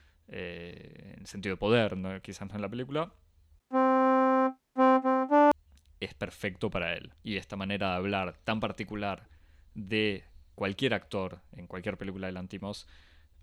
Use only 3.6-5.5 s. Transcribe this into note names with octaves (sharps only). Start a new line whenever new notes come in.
C4
C4
C4
D4